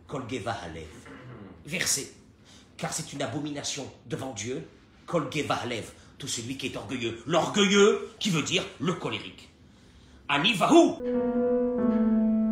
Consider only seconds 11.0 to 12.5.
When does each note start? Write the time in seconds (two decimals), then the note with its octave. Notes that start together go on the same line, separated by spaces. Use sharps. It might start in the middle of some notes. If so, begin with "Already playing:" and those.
Already playing: B3
11.14 A#3
11.35 B3
11.78 A3